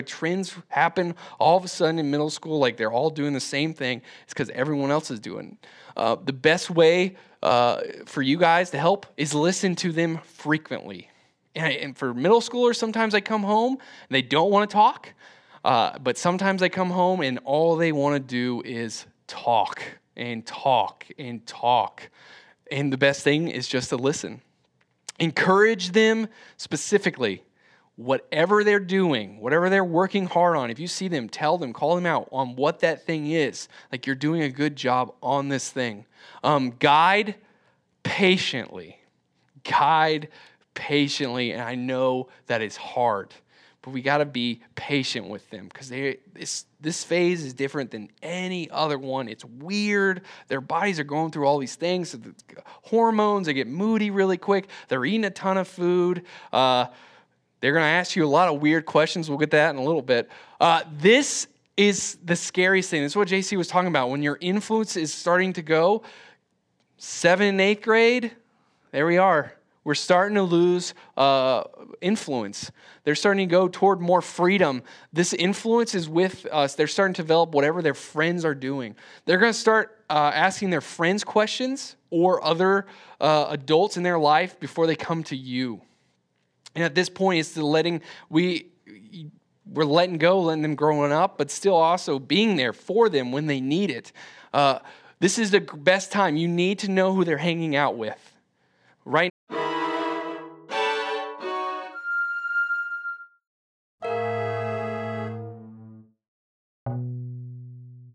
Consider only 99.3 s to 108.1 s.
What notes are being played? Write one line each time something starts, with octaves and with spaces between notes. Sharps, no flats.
D#3 E3 E4 G#4 E5 B5
D4 A4 C#5 G5 A5 B5
D#4 F#4 C#5
F6
A2 A3 G#4 A#4 E5 F5
B2